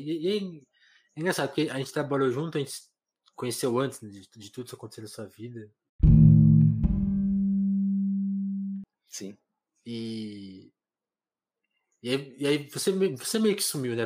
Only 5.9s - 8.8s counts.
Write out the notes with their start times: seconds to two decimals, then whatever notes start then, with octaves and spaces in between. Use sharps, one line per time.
6.03 A2 D#3
6.84 G3